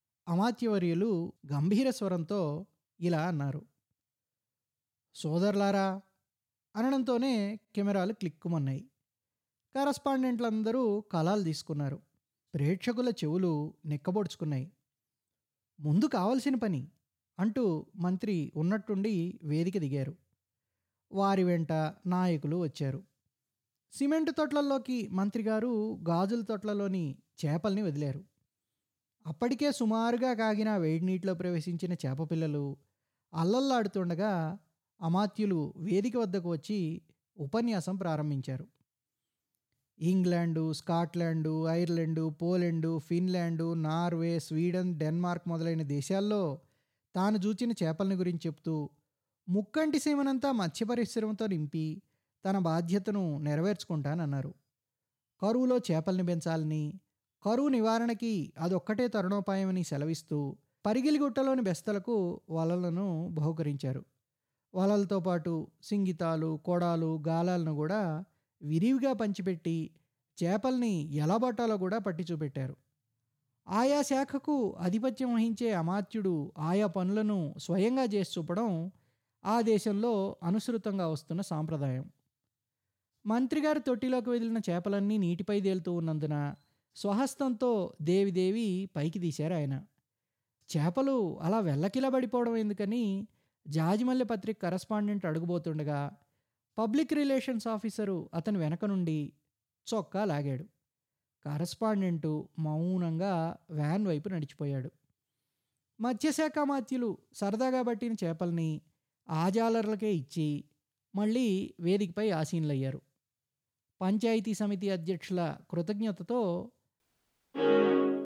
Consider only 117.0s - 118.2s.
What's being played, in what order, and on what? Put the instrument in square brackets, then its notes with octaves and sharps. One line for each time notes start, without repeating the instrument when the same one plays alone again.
[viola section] D#3 G#3 C#4 F#4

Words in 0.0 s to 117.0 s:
అమాత్యవర్యులు గంభీర స్వరంతో ఇలా అన్నారు. సోదరులారా అనడంతోనే కెమెరాలు క్లిక్కుమన్నాయి. కరస్పాండెంట్లందరూ కళాలు తీసుకున్నారు. ప్రేక్షకుల చెవులు నిక్కబొడుచుకున్నాయి. ముందు కావలసిన పని అంటూ మంత్రి ఉన్నట్టుండి వేదిక దిగారు. వారి వెంట నాయకులు వచ్చారు. సిమెంట్ తొట్లల్లోకి మంత్రి గారు గాజుల తొట్లలోని చేపల్ని వదిలారు. అప్పటికే సుమారుగా కాగిన వేడి నీటిలో ప్రవేశించిన చేప పిల్లలు అల్లల్లాడుతుండగా అమాత్యులు వేదిక వద్దకు వచ్చి ఉపన్యాసం ప్రారంభించారు. England Scotland Ireland Poland Finland Norway Sweden Denmark మొదలైన దేశాల్లో తాను చూచిన చేపలని గురించి చెప్తూ ముక్కంటి సీమనంతా మత్స్య పరిశ్రమతో నింపి తన బాధ్యతను నెరవేర్చుకుంటానన్నారు. కరువులో చేపల్ని పెంచాలని కరువు నివారణకి అదొక్కటే తరుణోపాయమని సెలవిస్తూ పరిగిలిగుట్టలోని బెస్తలకు వలలను బహుకరించారు. వలలతో పాటు సింగితాలు కొడాలు గాలాలను కూడా విరివిగా పంచిపెట్టి చేపల్ని ఎలా పట్టాలో కూడా పట్టి చూపెట్టారు. ఆయా శాఖకు ఆధిపత్యం వహించే అమాత్యుడు ఆయా పనులను స్వయంగా చేసి చూపడం ఆ దేశంలో అనుసృతంగా వస్తున్న సాంప్రదాయం. మంత్రిగారి తొట్టిలోకి వదిలిన చేపలన్నీ నీటిపై తేలుతూ ఉన్నందున స్వహస్తంతో దేవిదేవి పైకి తీశారు ఆయన. చేపలు అలా వెళ్ళకిలా పడిపోవడం ఎందుకని జాజిమల్లె పత్రిక కరస్పాండెంట్ అడుగుబోతుండగా పబ్లిక్ రిలేషన్స్ ఆఫీసరు అతని వెనక నుండి చొక్కా లాగాడు. కరస్పాండెంటు మౌనంగా వ్యాన్ వైపు నడిచిపోయాడు. మత్స్యశాఖ మాత్యులు సరదాగా పట్టిన చేపల్ని ఆజాలర్లకే ఇచ్చి మళ్ళీ వేదికపై ఆసీనులయ్యారు. పంచాయతీ సమితి అధ్యక్షుల కృతజ్ఞతతో